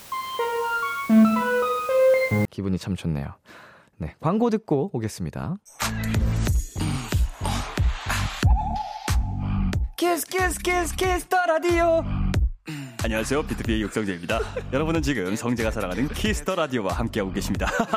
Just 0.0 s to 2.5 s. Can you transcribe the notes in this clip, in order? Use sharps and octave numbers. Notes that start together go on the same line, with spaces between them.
C6
A#4
F6
C#6
A3
E6
B4
D#6
C5
C7
G#2